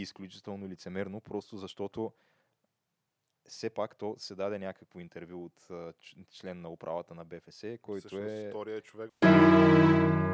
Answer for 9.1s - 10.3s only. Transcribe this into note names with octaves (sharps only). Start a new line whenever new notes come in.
F#2 D#3 E4